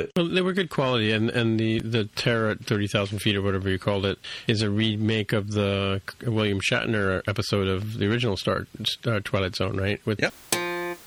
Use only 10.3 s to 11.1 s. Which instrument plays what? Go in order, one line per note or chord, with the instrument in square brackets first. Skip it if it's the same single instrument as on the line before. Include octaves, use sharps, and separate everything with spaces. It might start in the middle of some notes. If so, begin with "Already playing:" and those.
[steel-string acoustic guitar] F3